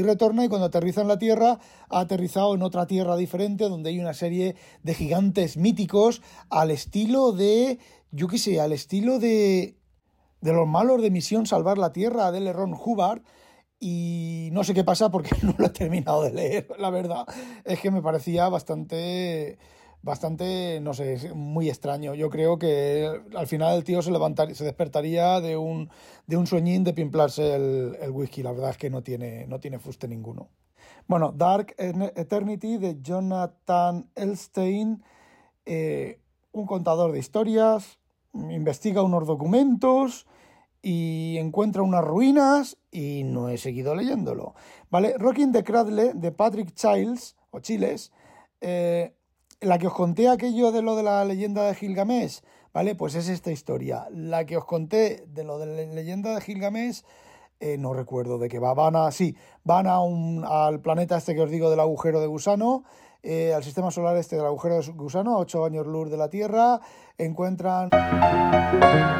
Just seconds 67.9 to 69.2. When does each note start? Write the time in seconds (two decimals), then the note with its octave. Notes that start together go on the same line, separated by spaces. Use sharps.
67.92 F2 D#5 F#5
68.12 F2
68.22 F5 A5
68.32 F3
68.52 F2 D#5 F#5
68.73 F#3
68.82 C#5 F5
68.93 D#3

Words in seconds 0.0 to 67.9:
retorna, y cuando aterriza en la Tierra, ha aterrizado en otra Tierra diferente, donde hay una serie de gigantes míticos, al estilo de, yo qué sé, al estilo de, de los malos de Misión Salvar la Tierra, de Ron Hubbard, y no sé qué pasa porque no lo he terminado de leer, la verdad. Es que me parecía bastante, bastante, no sé, muy extraño. Yo creo que al final el tío se levantaría, se despertaría de un, de un sueñín de pimplarse el, whisky. La verdad es que no tiene, no tiene fuste ninguno. Bueno, Dark Eternity de Jonathan Elstein, eh, un contador de historias, investiga unos documentos y encuentra unas ruinas y no he seguido leyéndolo. ¿Vale? Rocking the Cradle de Patrick Childs, o Chiles, eh, la que os conté aquello de lo de la leyenda de Gilgamesh, ¿vale? Pues es esta historia. La que os conté de lo de la leyenda de Gilgamesh, eh, no recuerdo de qué va. Van a, sí, van a un, al planeta este que os digo del agujero de gusano eh, al sistema solar este del agujero de gusano, a 8 años luz de la Tierra, encuentran